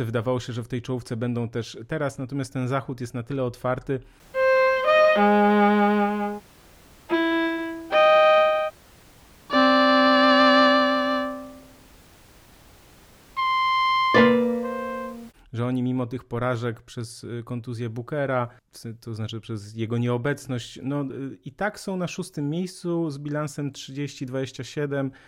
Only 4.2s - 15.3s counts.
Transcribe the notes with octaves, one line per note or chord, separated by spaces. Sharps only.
C5
D#5
G#3
E4
D#5 G5
C4 D5
C6
A#3 B4 D5
C5